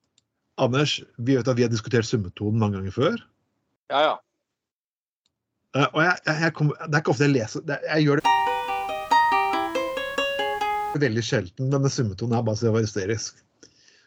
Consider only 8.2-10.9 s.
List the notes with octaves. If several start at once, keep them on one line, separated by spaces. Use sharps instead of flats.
G4 A#5
B4
G4
D#5
D#5 A#5
G4
E4
C5
C#5
C#5
G#4
G#4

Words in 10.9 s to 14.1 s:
det veldig sjelden, men den summetonen er bare så jeg var hysterisk.